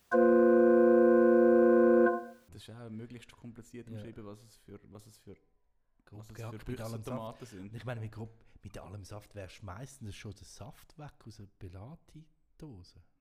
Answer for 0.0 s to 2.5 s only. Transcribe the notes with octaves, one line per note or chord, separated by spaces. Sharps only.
A#3 F4 B4 C5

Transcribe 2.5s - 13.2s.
Das ist auch möglichst kompliziert Ja. umschrieben, was es für, was es für, Grob was es für mit allem Saft. Tomaten Und sind. ich meine, mit, grob, mit allem Saft wärst du meistens schon der Saft weg aus einer Pelati-Dose.